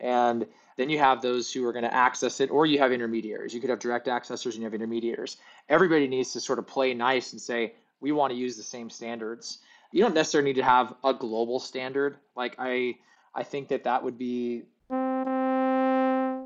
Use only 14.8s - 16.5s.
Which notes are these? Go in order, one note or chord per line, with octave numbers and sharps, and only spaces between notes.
C4
C4